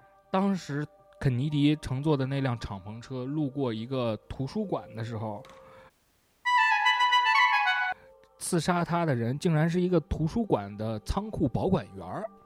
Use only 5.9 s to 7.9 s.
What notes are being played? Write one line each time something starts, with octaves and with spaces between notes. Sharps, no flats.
B5
A5
G#5
B5
B5
B5
A5
C#6
B5
G#5
F#5